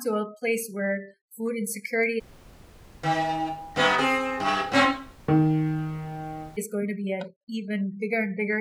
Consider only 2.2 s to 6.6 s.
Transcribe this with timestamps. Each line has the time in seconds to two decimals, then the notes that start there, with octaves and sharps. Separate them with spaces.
3.03 D#3
3.76 F#2 A#3 B3
3.98 C4 G#4
4.40 F#2
4.72 G#2 C4 C#4
5.28 D#3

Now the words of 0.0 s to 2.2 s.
to a place where food insecurity